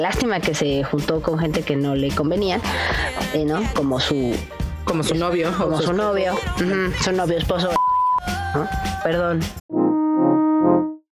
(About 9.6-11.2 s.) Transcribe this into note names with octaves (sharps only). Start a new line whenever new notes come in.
A#2 F3 G#3 C4 D#4
C#3 F3 C4
F2 C3 F3 G#3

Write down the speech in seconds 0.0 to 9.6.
Lástima que se juntó con gente que no le convenía, eh, ¿no? Como su como su novio, como su, novio, su novio esposo, Perdón.